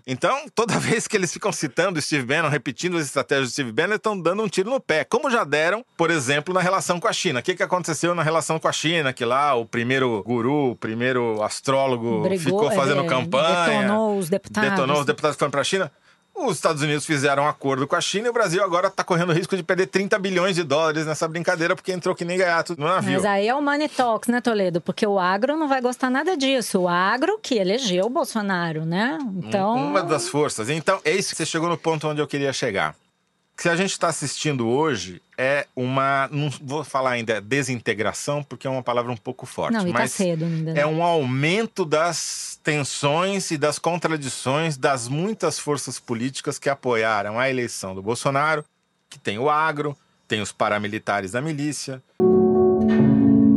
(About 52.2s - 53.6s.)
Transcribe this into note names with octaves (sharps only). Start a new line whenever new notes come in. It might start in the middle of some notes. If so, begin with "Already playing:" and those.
Already playing: B2 F#3 A3 F#4
F#4
F#4
A3
C#3
A3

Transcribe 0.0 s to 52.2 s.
Então, toda vez que eles ficam citando o Steve Bannon, repetindo as estratégias do Steve Bannon, estão dando um tiro no pé. Como já deram, por exemplo, na relação com a China. O que, que aconteceu na relação com a China? Que lá o primeiro guru, o primeiro astrólogo Brigou, ficou fazendo é, campanha. Detonou os deputados. Detonou os deputados que foram para a China. Os Estados Unidos fizeram um acordo com a China e o Brasil agora está correndo o risco de perder 30 bilhões de dólares nessa brincadeira porque entrou que nem gaiato no navio. Mas aí é o money talks, né, Toledo? Porque o agro não vai gostar nada disso. O agro que elegeu o Bolsonaro, né? Então... Uma das forças. Então, é isso que você chegou no ponto onde eu queria chegar que a gente está assistindo hoje é uma. Não vou falar ainda desintegração, porque é uma palavra um pouco forte. Não, tá mas tá cedo ainda. É um aumento das tensões e das contradições das muitas forças políticas que apoiaram a eleição do Bolsonaro, que tem o agro, tem os paramilitares da milícia,